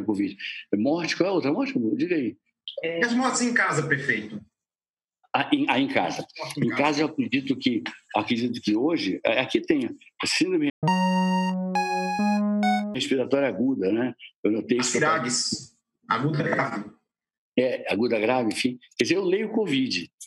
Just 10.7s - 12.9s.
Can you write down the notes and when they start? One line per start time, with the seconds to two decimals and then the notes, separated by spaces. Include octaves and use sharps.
10.83 D#3
10.88 F#3 A#5
11.75 G#5
12.19 G#3
12.63 F#5